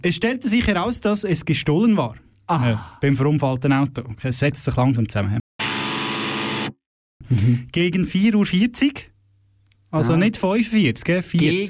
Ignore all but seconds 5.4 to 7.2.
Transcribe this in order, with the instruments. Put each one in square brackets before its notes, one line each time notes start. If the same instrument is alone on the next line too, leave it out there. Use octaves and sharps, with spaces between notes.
[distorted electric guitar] C#2 A2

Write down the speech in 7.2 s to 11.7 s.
ja. Mhm. Gegen 4.40 Uhr. Also Ah. nicht 45, gell? 40.